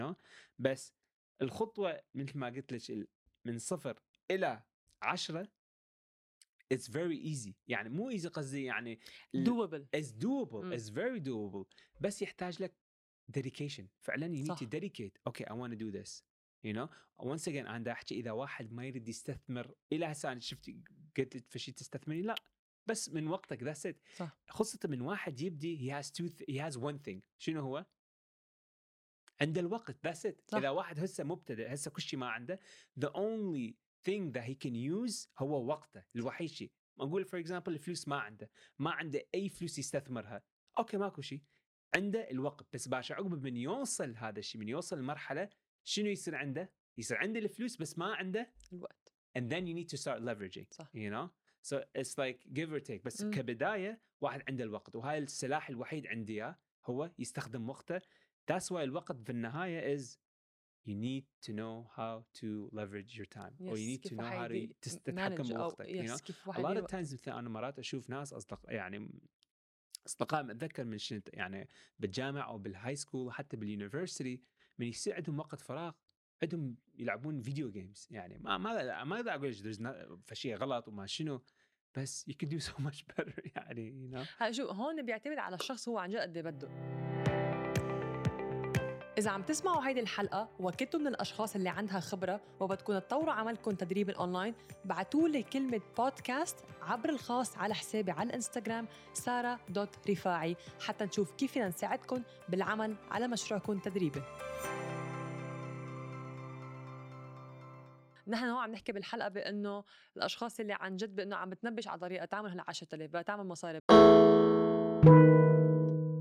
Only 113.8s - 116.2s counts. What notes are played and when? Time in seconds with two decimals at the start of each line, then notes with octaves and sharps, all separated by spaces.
113.89 E2 A3
115.03 D#3 B4